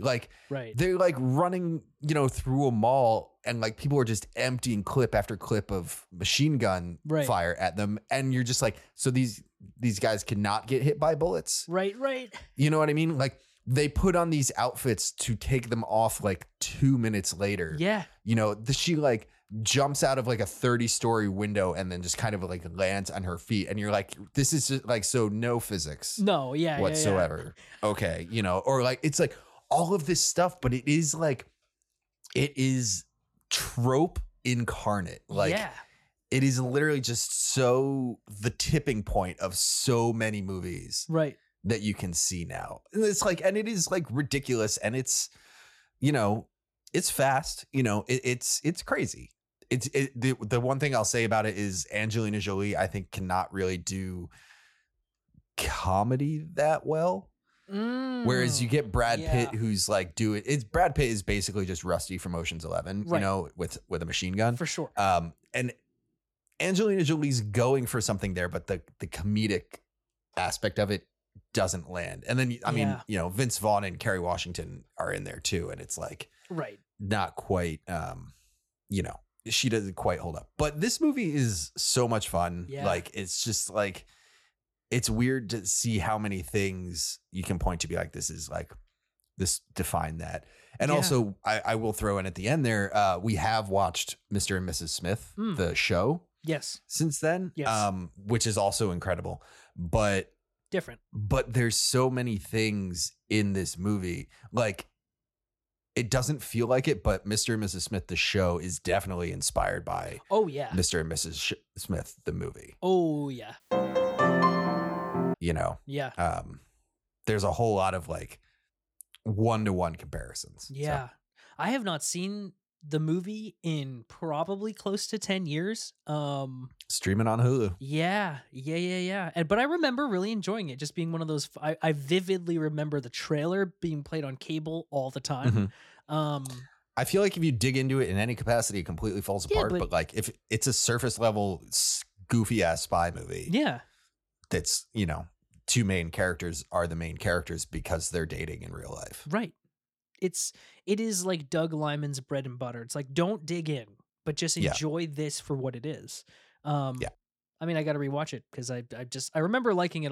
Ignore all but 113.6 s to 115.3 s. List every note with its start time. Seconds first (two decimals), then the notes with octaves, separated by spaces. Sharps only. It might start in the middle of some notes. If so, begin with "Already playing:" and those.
113.71 C2 C5
113.95 C5
114.19 C3 F3 D5
114.42 C6
114.66 C2
115.14 C3 F3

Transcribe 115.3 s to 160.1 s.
you know Yeah. um there's a whole lot of like one-to-one comparisons So, Yeah. I have not seen the movie in probably close to 10 years. Um streaming on hulu yeah, yeah, yeah, yeah. And but I remember really enjoying it just being one of those I, I vividly remember the trailer being played on cable all the time. Mhm. Um i feel like if you dig into it in any capacity it completely falls Yeah, apart but- but, like if it's a surface level goofy ass spy movie yeah. that's you know two main characters are the main characters because they're dating in real life Right. It's it is like Doug Liman's bread and butter. It's like don't dig in, but just Yeah. enjoy this for what it is. Um Yeah. I mean, I got to rewatch it because I, I just I remember liking it